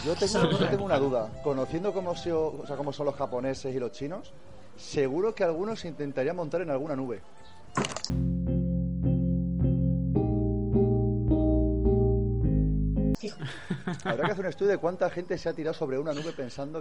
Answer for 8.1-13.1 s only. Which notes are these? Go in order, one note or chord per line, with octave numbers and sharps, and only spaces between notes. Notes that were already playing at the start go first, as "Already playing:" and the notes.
Already playing: C2 C3 F3 C4
C2 C3 F3 C4
C2 C3 F3 C4
C2 C3 F3 C4
A#1 A#2 G#3 D#4 G4
A#1 A#2 G#3 D#4 G4
A#1 A#2 G#3 D#4 G4
A#1 A#2 G#3 D#4 G4
G#1 G#2 D#3 G#3 C4
D#3 G#3 C4